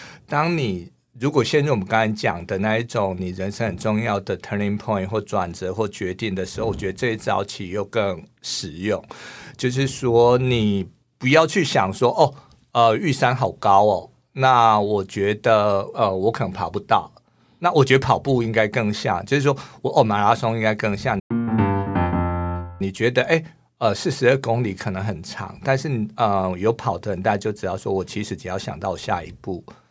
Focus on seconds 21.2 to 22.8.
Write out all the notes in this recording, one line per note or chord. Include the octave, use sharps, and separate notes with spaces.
A#2
A2
G2
G2
F2
F2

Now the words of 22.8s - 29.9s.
你觉得，哎，呃，四十二公里可能很长，但是，呃，有跑的人大家就只要，说我其实只要想到下一步。